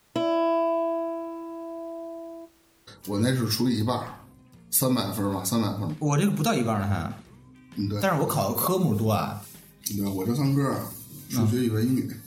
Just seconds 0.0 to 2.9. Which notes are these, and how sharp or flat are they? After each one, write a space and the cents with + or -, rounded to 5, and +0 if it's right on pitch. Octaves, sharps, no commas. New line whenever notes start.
E4 +15